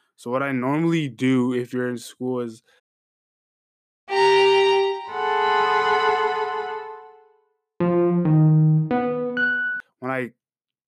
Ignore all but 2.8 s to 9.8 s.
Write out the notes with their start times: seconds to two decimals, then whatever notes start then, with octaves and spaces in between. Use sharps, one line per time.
4.09 G4 A#5
5.12 G#4 A4 F#5 B5 C6
7.80 F3
8.25 D#3
8.91 B3
9.37 F#6